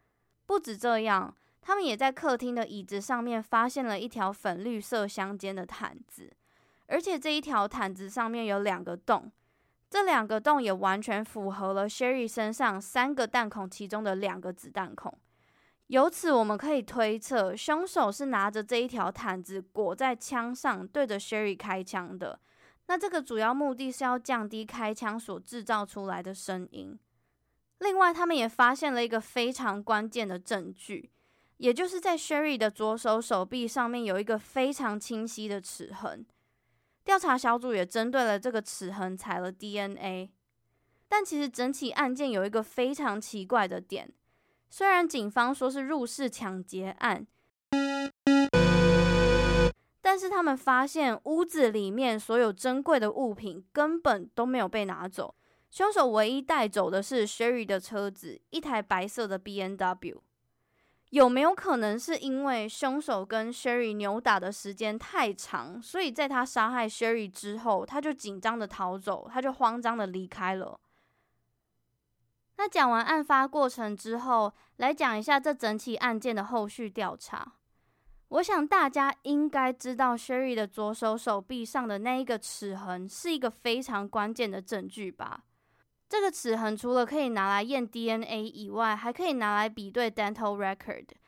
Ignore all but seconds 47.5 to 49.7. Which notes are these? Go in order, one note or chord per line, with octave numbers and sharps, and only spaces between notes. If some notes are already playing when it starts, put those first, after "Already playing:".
C#4
C#4
G1 F3 B4